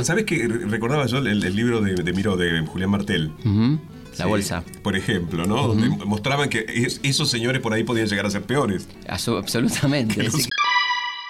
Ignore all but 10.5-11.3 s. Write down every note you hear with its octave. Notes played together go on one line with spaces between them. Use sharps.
G#6
D6
B5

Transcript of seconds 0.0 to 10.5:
¿Eh? ¿sabes qué? Recordaba yo el, libro de, Miro de Julián Martel. La bolsa. Por ejemplo, ¿no? Donde mostraban que esos señores por ahí podían llegar a ser peores. absolutamente. Que los